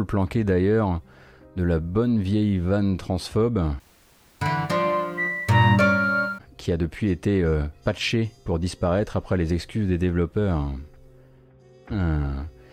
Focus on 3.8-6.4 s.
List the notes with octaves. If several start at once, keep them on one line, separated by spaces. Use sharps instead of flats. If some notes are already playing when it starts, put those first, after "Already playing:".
D3 E3 B5
F3 D4 C6
B6
G2 A#2 A#5
C#4 D5 F6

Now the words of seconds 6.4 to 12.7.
qui a depuis été euh, patchée pour disparaître après les excuses des développeurs. Ah.